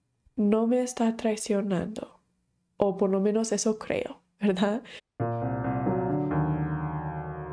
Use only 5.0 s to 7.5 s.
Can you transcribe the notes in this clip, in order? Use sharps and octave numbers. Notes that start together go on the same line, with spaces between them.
A#2
C2
C2
F#3
D3
D#2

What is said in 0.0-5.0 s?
no me está traicionando. O por lo menos eso creo, ¿verdad?